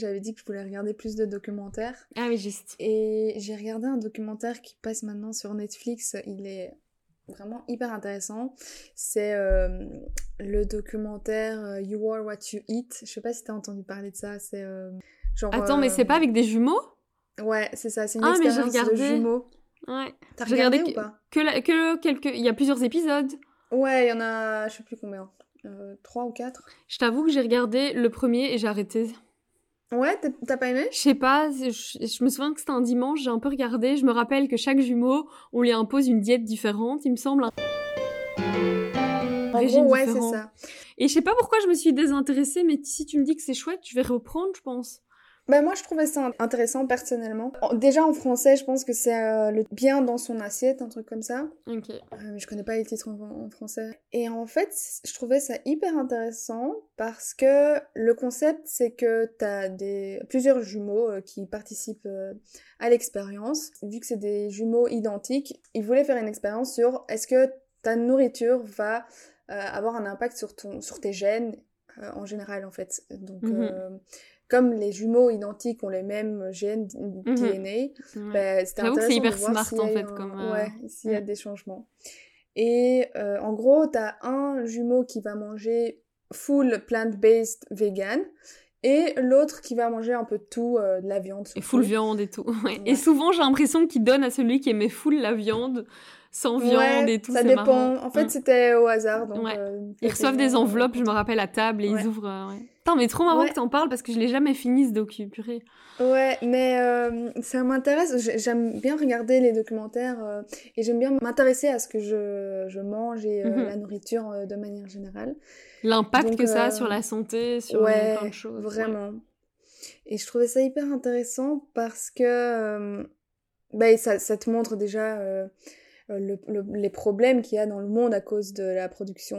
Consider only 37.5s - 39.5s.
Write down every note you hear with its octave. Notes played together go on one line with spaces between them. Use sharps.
D5
C5
G3 G#3 F4
F#3 F4 A4 B4
E3 C4 D5 G5
B3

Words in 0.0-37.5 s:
j'avais dit que je voulais regarder plus de documentaires. Ah oui juste. Et j'ai regardé un documentaire qui passe maintenant sur Netflix. Il est vraiment hyper intéressant. C'est euh, le documentaire euh, You Are What You Eat. Je sais pas si t'as entendu parler de ça. C'est euh, genre. Attends, mais c'est pas avec des jumeaux? Ouais, c'est ça. C'est une Ah, expérience de regardé. jumeaux. Ouais. T'as regardé, regardé ou pas? Que, la- que quelques, il y a plusieurs épisodes. Ouais, il y en a, je sais plus combien. Euh, trois ou quatre. Je t'avoue que j'ai regardé le premier et j'ai arrêté. Ouais, t'as- pas aimé? Je sais pas, je, me souviens que c'était un dimanche, j'ai un peu regardé, je me rappelle que chaque jumeau, on lui impose une diète différente, il me semble, un